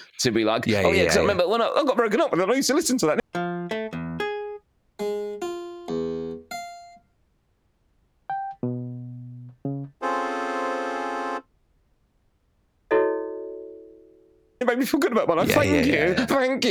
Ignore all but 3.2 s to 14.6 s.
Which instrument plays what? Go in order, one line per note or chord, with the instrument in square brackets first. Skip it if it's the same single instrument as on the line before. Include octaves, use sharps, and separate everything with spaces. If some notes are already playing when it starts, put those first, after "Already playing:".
[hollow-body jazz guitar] F3
A3
E2
G#4
[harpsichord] G#3
F4
E2
F5
[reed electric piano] G5
B2
C#3
[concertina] C4 C#4 F4 G#4 A4 C5
[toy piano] E4 F#4 A4 C#5 D#5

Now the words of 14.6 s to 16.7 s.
it made me feel good about my life. Yeah, thank yeah, you, yeah. thank you.